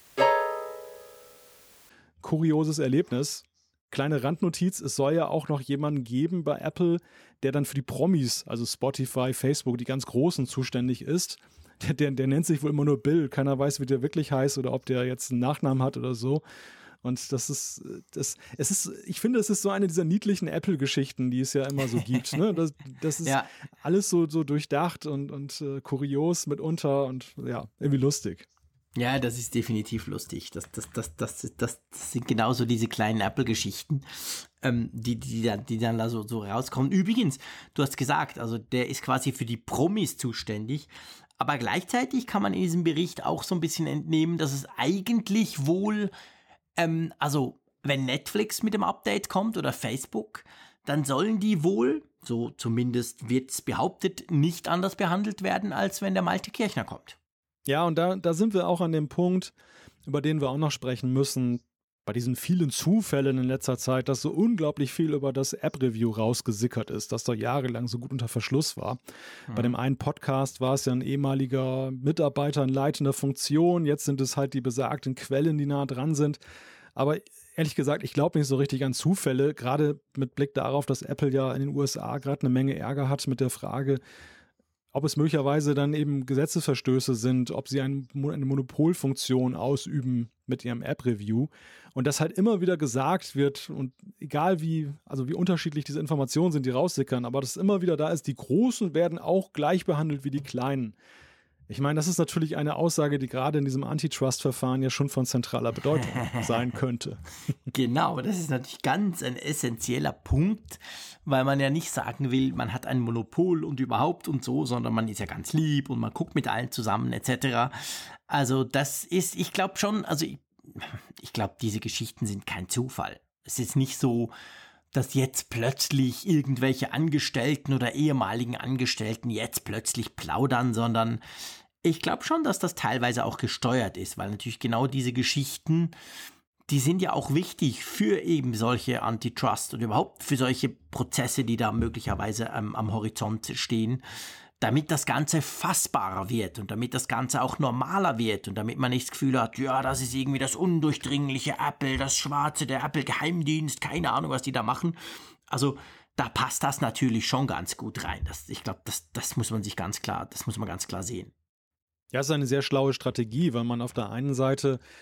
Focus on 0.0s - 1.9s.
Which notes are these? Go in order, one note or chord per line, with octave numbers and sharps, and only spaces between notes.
G#4 A4 B4 C#5 D#5 A#5